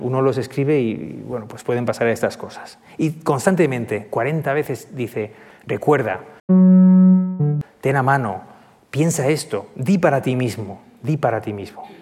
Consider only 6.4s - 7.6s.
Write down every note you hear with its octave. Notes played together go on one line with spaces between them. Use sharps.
F#3
D3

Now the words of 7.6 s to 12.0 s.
ten a mano, piensa esto, di para ti mismo, di para ti mismo.